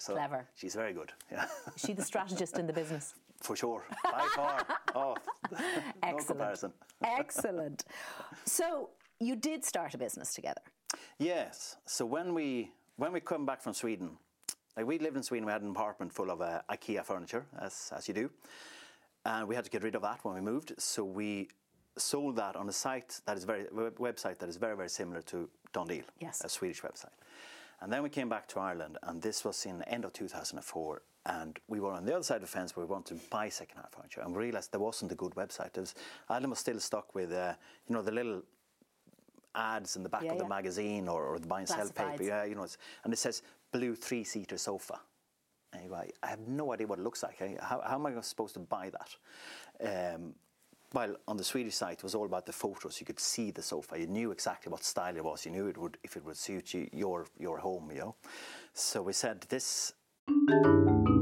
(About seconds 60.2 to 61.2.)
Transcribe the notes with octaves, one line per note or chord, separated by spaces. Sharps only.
C#4 D4
D#3 G4 G#4 E5 A5 A6
G2 D4 E4 C#5 D6 F#6
D2 A3
B2 C4 C#4 D#4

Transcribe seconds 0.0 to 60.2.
So Clever. She's very good. Yeah, Is she the strategist in the business? for sure. By far. Oh, no Excellent. comparison. Excellent. So you did start a business together. Yes. So when we when we come back from Sweden, like we lived in Sweden, we had an apartment full of uh, IKEA furniture, as as you do, and we had to get rid of that when we moved. So we sold that on a site that is very website that is very very similar to DoneDeal, Yes. a Swedish website. And then we came back to Ireland, and this was in the end of 2004. And we were on the other side of the fence where we wanted to buy second-hand furniture, and we realised there wasn't a good website. Was, Ireland was still stuck with, uh, you know, the little ads in the back Yeah, of the yeah. magazine or, or the buy and sell paper. Yeah, you know, it's, and it says blue three-seater sofa. And you go, I have no idea what it looks like. How, how am I supposed to buy that? Um, while on the Swedish site, it was all about the photos. You could see the sofa. You knew exactly what style it was. You knew it would if it would suit you, your your home. You know. So we said this